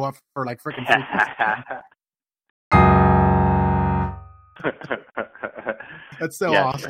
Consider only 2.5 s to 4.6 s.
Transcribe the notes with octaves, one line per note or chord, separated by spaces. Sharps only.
C#2 F#2 D#6 C7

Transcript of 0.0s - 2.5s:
up for like freaking.